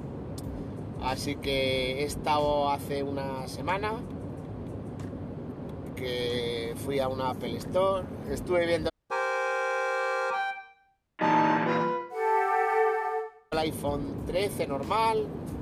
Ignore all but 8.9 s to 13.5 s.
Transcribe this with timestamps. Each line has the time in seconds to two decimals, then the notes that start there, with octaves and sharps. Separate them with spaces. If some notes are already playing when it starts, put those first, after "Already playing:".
9.11 G4 A#4 C5 G#5
10.33 G5
11.21 A#2 E3 G3 D#4 A5
11.66 F4 B4
12.12 G4 A4 F#5